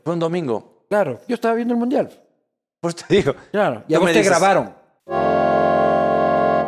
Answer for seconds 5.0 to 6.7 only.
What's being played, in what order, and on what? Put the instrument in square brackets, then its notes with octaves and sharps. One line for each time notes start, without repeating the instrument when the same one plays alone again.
[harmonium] F2 D#3 A3 F4 G4 C#5